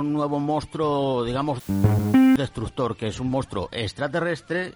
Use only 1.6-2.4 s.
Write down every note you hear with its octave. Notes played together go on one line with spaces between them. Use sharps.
G2
G#2
G#2
C4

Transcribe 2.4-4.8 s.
destructor, que es un monstruo extraterrestre,